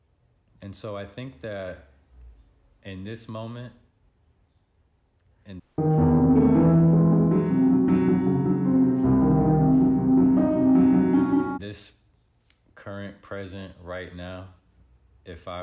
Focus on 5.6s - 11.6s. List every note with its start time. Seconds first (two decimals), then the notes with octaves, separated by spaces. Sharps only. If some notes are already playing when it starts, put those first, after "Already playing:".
5.78 D#3
5.98 E2
6.16 C3
6.35 A3
6.55 E3
6.74 E3
6.93 G#3
7.12 G#3
7.31 F#3
7.50 C3
7.69 F#3
7.88 F#3
8.08 F#3
8.26 C#3
8.45 F#3
8.65 C4
8.84 C3
9.04 C2
9.22 D#3
9.41 D#3
9.60 C3
9.80 F#3
9.98 C3
10.17 F#3
10.37 D#4
10.55 C3
10.75 F#3
10.94 F#3
11.13 C#4
11.32 C#4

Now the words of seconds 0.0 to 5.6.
And so I think that in this moment, in